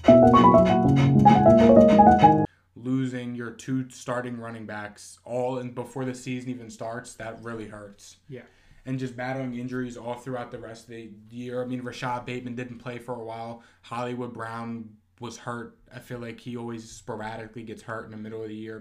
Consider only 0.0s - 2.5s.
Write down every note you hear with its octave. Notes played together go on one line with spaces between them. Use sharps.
B2 E5
A#3 F#5
C#6
F#3 B5
F#3 E5
A#2 F#5
C#3
C#3
G#3
G#5
G#3 F#5
A#2 E5
A#3
C#5
G#3 D#5
G#3
G#5
G#3 F#5
D#3 G#5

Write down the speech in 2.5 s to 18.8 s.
losing your two starting running backs all in before the season even starts, that really hurts. Yeah. And just battling injuries all throughout the rest of the year. I mean, Rashod Bateman didn't play for a while. Hollywood Brown was hurt. I feel like he always sporadically gets hurt in the middle of the year.